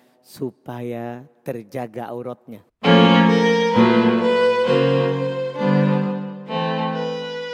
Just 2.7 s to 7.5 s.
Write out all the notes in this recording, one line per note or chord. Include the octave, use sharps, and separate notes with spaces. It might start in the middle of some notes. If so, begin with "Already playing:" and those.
A2 F3 A#3 C#4 A4
A#4
A#2 F#3 A3 B4
B4
C#3 F#3 A#3 C5
C5
D3 G3 B3 D4 C5
E3 A3 C4
B4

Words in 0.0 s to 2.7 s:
supaya terjaga auratnya.